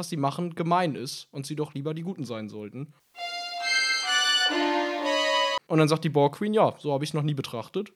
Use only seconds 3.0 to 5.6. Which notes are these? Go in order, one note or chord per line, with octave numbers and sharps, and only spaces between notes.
F5
E6 G6 C7
F#5 D6 F#6 A6
D4 D#4 F4
C#5 D#5 B5